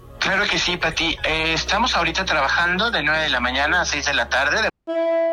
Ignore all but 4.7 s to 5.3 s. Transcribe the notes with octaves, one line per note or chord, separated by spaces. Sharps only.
E4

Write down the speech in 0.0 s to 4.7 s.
Claro que sí, Pati. Eh, estamos ahorita trabajando de 9 de la mañana a 6 de la tarde, de